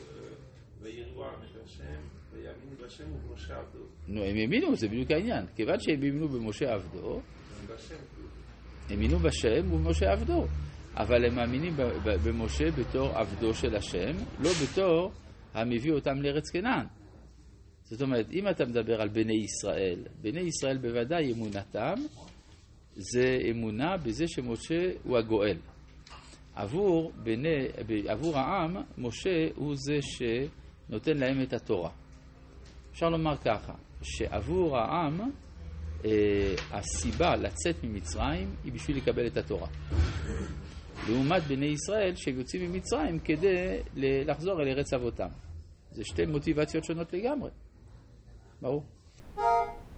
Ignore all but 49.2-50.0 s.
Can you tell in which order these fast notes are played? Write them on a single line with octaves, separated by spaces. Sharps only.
G#4 A#4 F5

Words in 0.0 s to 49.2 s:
ויראו העם את השם ויאמינו בשם ובמשה עבדו. נו, הם האמינו, זה בדיוק העניין. כיוון שהם האמינו במשה עבדו, הם האמינו בשם ובמשה עבדו. אבל הם מאמינים במשה בתור עבדו של השם, לא בתור המביא אותם לארץ כנען. זאת אומרת, אם אתה מדבר על בני ישראל, בני ישראל בוודאי אמונתם זה אמונה בזה שמשה הוא הגואל. עבור, בני, עבור העם, משה הוא זה שנותן להם את התורה. אפשר לומר ככה, שעבור העם, אה, הסיבה לצאת ממצרים היא בשביל לקבל את התורה. לעומת בני ישראל שיוצאים ממצרים כדי לחזור אל ארץ אבותם. זה שתי מוטיבציות שונות לגמרי. ברור.